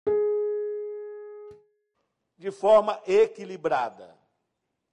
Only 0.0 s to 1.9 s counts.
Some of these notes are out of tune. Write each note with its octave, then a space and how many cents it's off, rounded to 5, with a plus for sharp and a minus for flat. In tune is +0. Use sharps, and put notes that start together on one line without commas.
G#4 +10